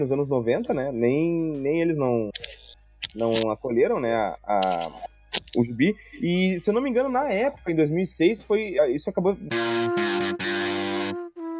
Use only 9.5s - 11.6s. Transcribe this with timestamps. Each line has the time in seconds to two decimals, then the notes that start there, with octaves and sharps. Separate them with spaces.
9.51 A#2 F4
9.97 G#2
10.09 G2
10.20 G2
10.40 F#2
10.44 G2 F4
11.36 F4
11.40 E4